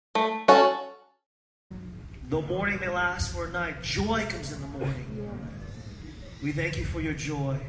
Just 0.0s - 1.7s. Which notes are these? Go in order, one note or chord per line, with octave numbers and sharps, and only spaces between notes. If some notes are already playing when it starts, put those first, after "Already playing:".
A3
C#4 F#4 A4